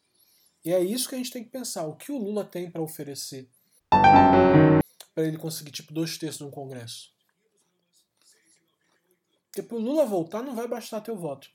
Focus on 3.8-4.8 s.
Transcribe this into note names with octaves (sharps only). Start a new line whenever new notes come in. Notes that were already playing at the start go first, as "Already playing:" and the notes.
G1 A5
G5
F#2 A5
F#3
D#3